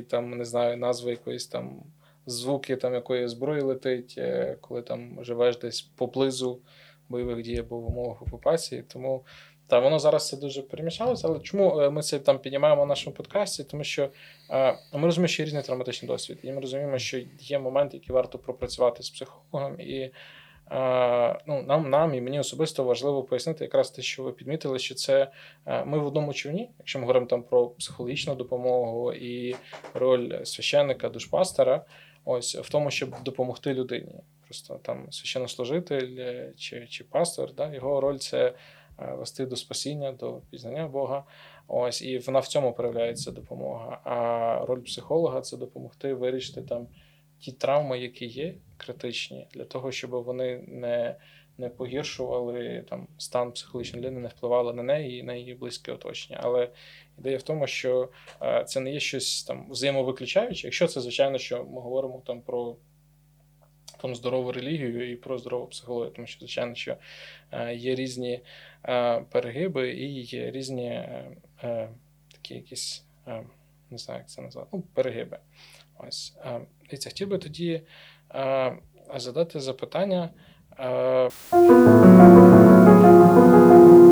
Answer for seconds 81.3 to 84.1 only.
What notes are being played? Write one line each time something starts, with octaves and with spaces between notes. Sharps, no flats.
F4
B3
A2
F#3
F4
B3
A2
F#3
G#4
F4
F3
B3
G#4
F4
F3